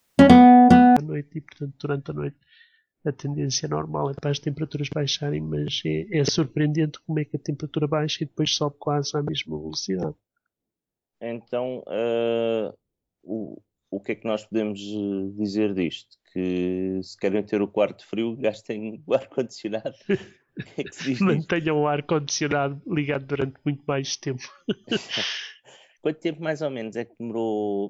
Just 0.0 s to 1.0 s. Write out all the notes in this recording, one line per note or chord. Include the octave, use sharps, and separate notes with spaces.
C#4
B3
B3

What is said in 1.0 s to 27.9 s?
à noite e portanto durante a noite a tendência normal é para as temperaturas baixarem, mas é, é surpreendente como é que a temperatura baixa e depois sobe quase à mesma velocidade. Então, uh, o, o que é que nós podemos eh, dizer disto? Que se querem ter o quarto frio, gastem o ar-condicionado. é Mantenham o ar-condicionado ligado durante muito mais tempo. Quanto tempo mais ou menos é que demorou?